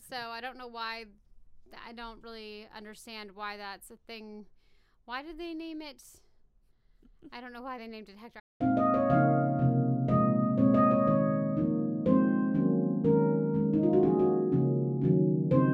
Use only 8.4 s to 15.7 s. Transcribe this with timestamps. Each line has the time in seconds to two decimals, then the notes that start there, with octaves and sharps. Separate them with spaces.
8.61 A#2 G#3 C4 D#4 F5
8.77 D#5
8.94 C#5
9.10 C#3 F3 A#3 D#4 F5
9.59 C3 F3 A#3
10.08 A#2 F3 G#3 D#5
10.58 A#2 G#3 C4 C#5
10.74 D#5
10.91 C#5
11.07 D#3 G#3 C4 C#5
11.57 F3 A#3 D#4
12.06 F3 G#3 C4 D#4 C5
12.54 D#3 F#3 A#3 C#4
13.04 D#3 G#3 C#4 A#4
13.54 D#3 G#3 C#4
13.73 D#4
13.83 F4
13.93 F#4
14.03 F3 A#3 C#4 G#4
14.19 F#4
14.52 C#3 F3 A#3 C#4
15.02 D#3 F#3 C#4
15.51 C#3 F3 C4 D#4 C5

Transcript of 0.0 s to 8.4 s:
So I don't know why. I don't really understand why that's a thing. Why did they name it? I don't know why they named it Hector.